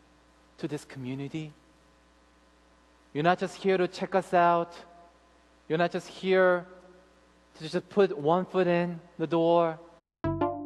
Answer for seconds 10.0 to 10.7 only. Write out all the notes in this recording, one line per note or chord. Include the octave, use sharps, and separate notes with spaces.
G1 E4
D4 F4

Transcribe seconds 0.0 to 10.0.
To this community. You're not just here to check us out. You're not just here to just put one foot in the door